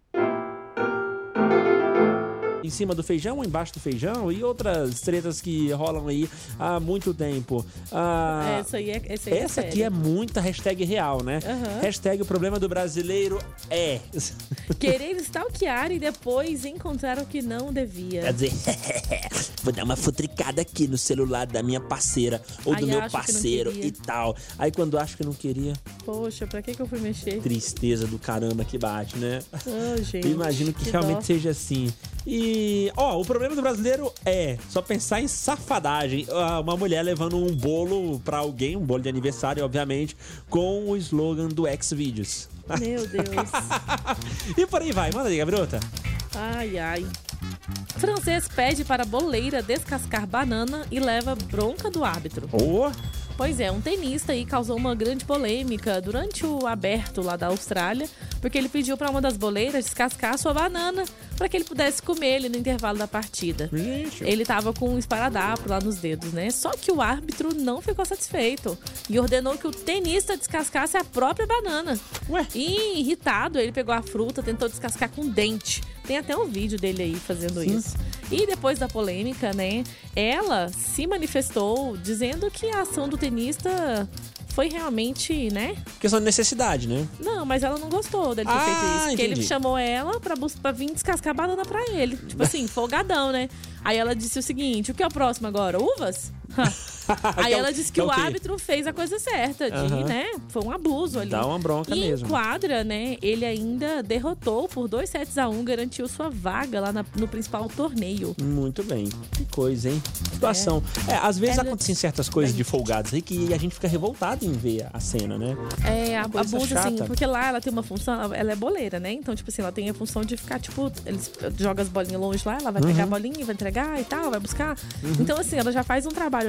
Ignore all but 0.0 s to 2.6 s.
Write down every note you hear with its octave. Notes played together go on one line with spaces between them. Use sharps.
F4
A#2 E4 G4
A#2 G4 A#4
A2 E3 G4 A#4
F4 A4
F4 A4
E4 G4
A2 E3 F4 A4
A4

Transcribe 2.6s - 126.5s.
em cima do feijão ou embaixo do feijão, e outras tretas que rolam aí há muito tempo. Ah, essa aí é, essa aí essa é aqui é muita hashtag real, né? Aham. Hashtag o problema do brasileiro é. Querer stalkear e depois encontrar o que não devia. Quer dizer, vou dar uma futricada aqui no celular da minha parceira ou do meu parceiro e tal. Aí quando acho que não queria, Poxa, pra que, que eu fui mexer? Tristeza do caramba que bate, né? Oh, gente. Eu imagino que, realmente dó. seja assim. E, ó, o problema do brasileiro é só pensar em safadagem. Ah, Uma mulher levando um bolo pra alguém, um bolo de aniversário, obviamente, com o slogan do Xvideos. Meu Deus. E por aí vai, manda aí, Gabriota. Ai, ai. Francês pede para boleira descascar banana e leva bronca do árbitro. Ô, Pois é, um tenista aí causou uma grande polêmica durante o aberto lá da Austrália, porque ele pediu para uma das boleiras descascar a sua banana para que ele pudesse comer ele no intervalo da partida. Gente. Ele tava com um esparadrapo lá nos dedos, né? Só que o árbitro não ficou satisfeito e ordenou que o tenista descascasse a própria banana. Ué? E irritado, ele pegou a fruta, tentou descascar com dente. Tem até um vídeo dele aí fazendo isso. E depois da polêmica, né? Ela se manifestou dizendo que a ação do tenista foi realmente, né? questão de necessidade, né? Não, mas ela não gostou dele ter Ah, feito isso. Porque ele entendi. chamou ela pra, pra vir descascar a banana pra ele. Tipo assim, folgadão, né? Aí ela disse o seguinte: o que é o próximo agora? Uvas? Aí Que é o- ela disse que é o árbitro fez a coisa certa, de, né? Foi um abuso ali. Dá uma bronca e mesmo. em quadra, né? Ele ainda derrotou por dois sets a um, garantiu sua vaga lá na- no principal torneio. Muito bem. Que coisa, hein? Situação. É, às vezes É, acontecem certas coisas de folgados aí que a gente fica revoltado em ver a cena, né? É, a- Coisa abusa, assim, chata. porque lá ela tem uma função, ela- é boleira, né? Então, tipo assim, ela tem a função de ficar, tipo, eles jogam as bolinhas longe lá, ela vai pegar a Uhum. bolinha, vai entregar e tal, vai buscar. Então, assim, ela já faz um trabalho